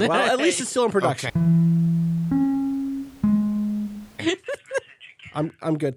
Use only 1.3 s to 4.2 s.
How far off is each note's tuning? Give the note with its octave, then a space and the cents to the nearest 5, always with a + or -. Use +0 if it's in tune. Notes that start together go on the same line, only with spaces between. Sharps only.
E3 +25
C#4 -25
G#3 +10